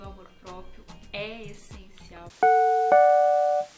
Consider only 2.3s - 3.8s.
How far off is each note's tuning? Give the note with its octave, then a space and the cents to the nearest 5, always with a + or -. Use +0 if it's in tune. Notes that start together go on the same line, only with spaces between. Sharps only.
A4 +20 F#5 -5
D5 +0 F#5 +0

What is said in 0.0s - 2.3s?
amor próprio é essencial